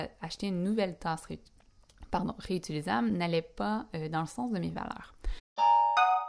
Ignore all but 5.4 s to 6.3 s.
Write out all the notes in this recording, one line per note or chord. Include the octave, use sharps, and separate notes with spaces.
D5 G#5 A#5
F#5 D#6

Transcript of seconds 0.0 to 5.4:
acheter une nouvelle tasse réutilisable n'allait pas euh, dans le sens de mes valeurs.